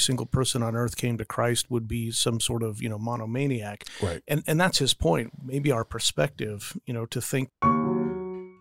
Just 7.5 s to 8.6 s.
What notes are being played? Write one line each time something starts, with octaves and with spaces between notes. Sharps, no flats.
D#2 C#6
F#3